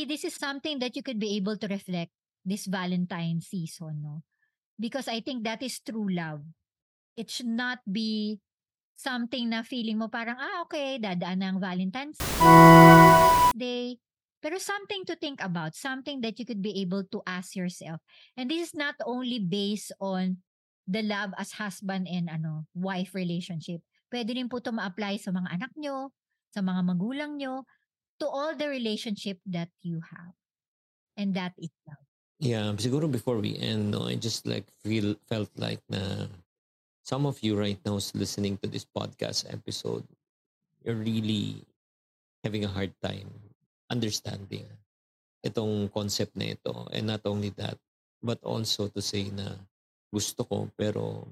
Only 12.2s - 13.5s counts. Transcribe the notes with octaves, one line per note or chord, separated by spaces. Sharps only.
E3 F#4 E5 B5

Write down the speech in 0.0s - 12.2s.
this is something that you could be able to reflect this Valentine season, no? Because I think that is true love. It should not be something na feeling mo parang, ah, okay, dadaan ng Valentine's